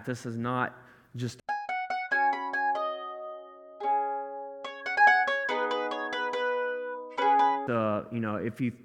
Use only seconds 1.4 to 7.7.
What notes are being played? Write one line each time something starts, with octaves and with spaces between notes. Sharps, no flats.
G#5
F#5
F#5
C#4 F#4 G#5
B5
G#5
D#5
C#4 G#4
C#5
F#5
G#5
F#5
C#5
B3 D#4 G#4 B4
B4
C#5
B4
B4
C#4 G#4 B4
B4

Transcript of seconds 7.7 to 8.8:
a, you know, if you,